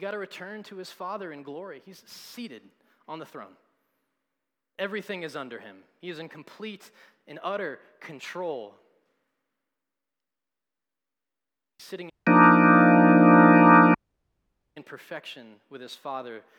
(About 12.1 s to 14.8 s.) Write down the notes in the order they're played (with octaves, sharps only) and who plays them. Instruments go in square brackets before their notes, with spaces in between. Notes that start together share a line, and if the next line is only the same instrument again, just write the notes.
[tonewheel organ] F3 A#3 D4 D#4